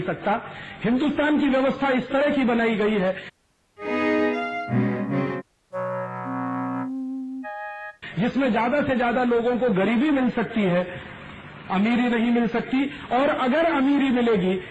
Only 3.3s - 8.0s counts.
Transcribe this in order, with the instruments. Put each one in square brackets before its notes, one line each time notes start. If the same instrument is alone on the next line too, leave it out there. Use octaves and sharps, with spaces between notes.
[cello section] B3 D#4 G#4 D#5
F5
B2 G3 G#3 C#4
C#3 F#3 C4
[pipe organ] B2 F#3 [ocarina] C#5
[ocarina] C4
[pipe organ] D#5 G#5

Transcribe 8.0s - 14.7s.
जिसमें ज़्यादा से ज़्यादा लोगों को गरीबी मिल सकती है अमीरी नहीं मिल सकती। और अगर अमीरी मिलेगी